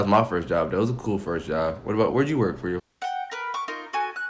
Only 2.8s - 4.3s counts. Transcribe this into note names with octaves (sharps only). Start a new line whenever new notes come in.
F#5 G5
A#4 B4
C#6 D6
D#4 F4 A#4
F#4 A4 G#5
F#6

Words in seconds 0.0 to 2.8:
was my first job. That was a cool first job. What about where'd you work for your